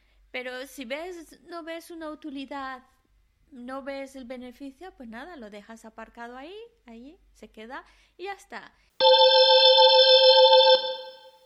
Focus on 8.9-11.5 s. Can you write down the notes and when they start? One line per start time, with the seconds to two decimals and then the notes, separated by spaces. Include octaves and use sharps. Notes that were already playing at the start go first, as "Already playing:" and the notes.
9.00 C5 A5